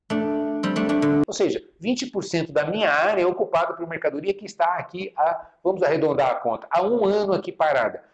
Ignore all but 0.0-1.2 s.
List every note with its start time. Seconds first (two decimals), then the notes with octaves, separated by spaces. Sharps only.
0.10 A3 D4
0.63 G3 C4
0.76 A3 D4
0.89 A3 D4
1.02 D3